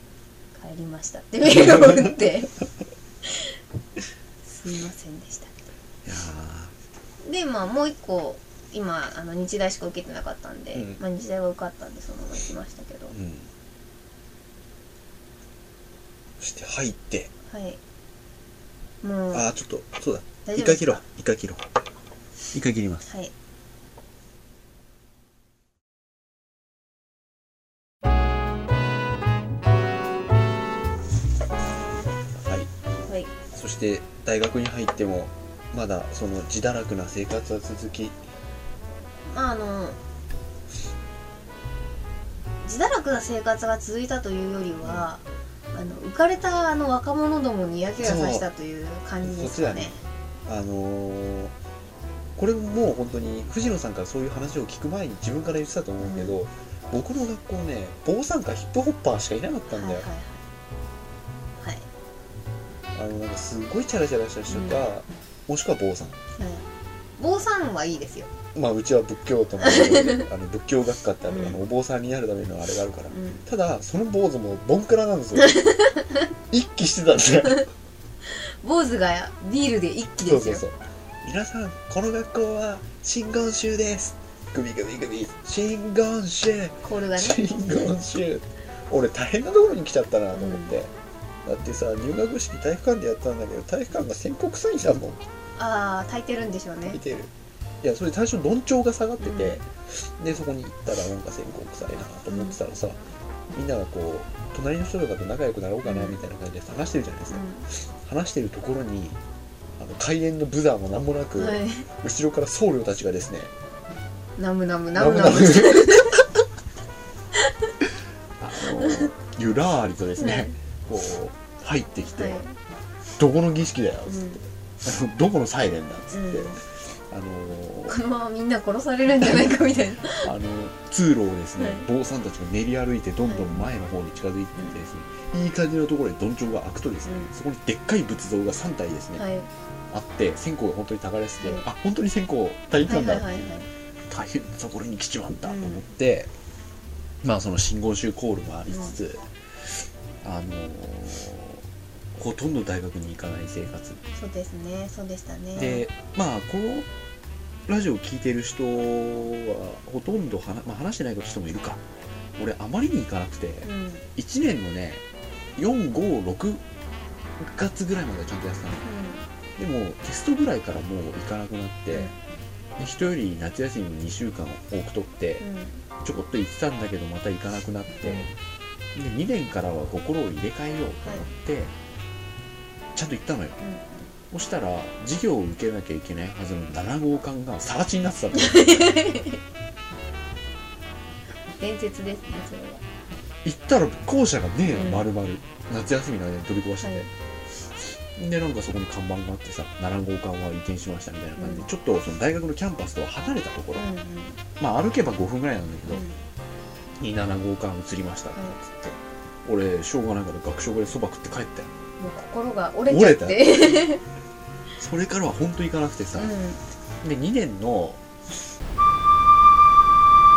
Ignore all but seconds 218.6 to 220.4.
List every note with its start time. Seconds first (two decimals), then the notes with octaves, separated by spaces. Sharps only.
218.78 D6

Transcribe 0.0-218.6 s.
「帰りました」ってメールを打って。すいませんでした。いやでまあもう一個今あの日大しか受けてなかったんで、うん。まあ、日大が受かったんでそのまま行きましたけど、ーうん。そして入って。はい。もうああちょっとそうだ大丈夫ですか？イカ切ろう。イカ切ろうイカ切りますはい。そして大学に入ってもまだその自堕落な生活は続き。まああの自堕落な生活が続いたというよりはあの浮かれたあの若者どもに嫌気がさしたという感じですかねあのーこれもう本当に藤野さんからそういう話を聞く前に自分から言ってたと思うけど、僕の学校ね坊さんかヒップホッパーしかいなかったんだよ、はいはい。はい。あのなんかすごいチャラチャラした人か、うん。もしくは坊さん。はい坊さんはいいですよ、まあうちは仏教徒のあの仏教学科ってあのお坊さんになるためのあれがあるから。うん、ただその坊主もボンクラなんですよ。一気してたんですよ坊主がビールで一気ですよ。そうそうそう。皆さんこの学校は真言宗です。グビグビグビ真言宗。コールがね。真言宗。俺大変なところに来ちゃったなと思って、だってさ入学式体育館でやったんだけど体育館が宣告サインだもん。ああ炊いてるんでしょうね。見てる。いやそれ最初論調が下がってて、でそこに行ったらなんか宣告臭いなと思ってたらさ、みんながこう隣の人とかと仲良くなろうかなみたいな感じで話してるじゃないですか、話してるところにあの開演のブザーも何もなく、うん、はい。後ろから僧侶たちがですねナムナムナムナム。あのゆらーりとですね、こう入ってきて、はい。どこの儀式だよ、うん。どこのサイレンだっつって、うん。あのこのままみんな殺されるんじゃないかみたいな。あの通路をですね、はい。坊さんたちが練り歩いてどんどん前の方に近づいていってですね、い。い感じのところでどんちょうが開くとですね、うんそこにでっかい仏像が3体ですね、はい。あって線香が本当にたがれてて、はい。あ本当に線香焚いたんだ、はいはいはいはい。大変なところに来ちまったと思って、まあその信号集コールもありつつ、あのーほとんど大学に行かない生活。そうですねそうでしたね。でまあこのラジオを聞いてる人はほとんど話,、まあ、話してない人もいるか。俺あまりに行かなくて、うん。うん1年のね 456月ぐらいまではちゃんとやってたの。でもテストぐらいからもう行かなくなって、で人より夏休みも2週間多く取って うん。ちょこっと行ってたんだけどまた行かなくなって、で 2年からは心を入れ替えようと思って、ちゃんと行ったのよそしたら 授業を受けなきゃいけないはずの7号館が更地になってたの 伝説ですねそれは。行ったら校舎がねえうん。の丸々。夏休みの間に取り壊して て、でなんかそこに看板があってさ7号館は移転しましたみたいな感じで、うん。ちょっとその大学のキャンパスとは離れたところ、うんうん まあ歩けば5分ぐらいなんだけど、うん。に7号館移りましたってはいつって、俺しょうがないから学食でそば食って帰ったよもう心が折れちゃって。それからは本当行かなくてさ、うで2年の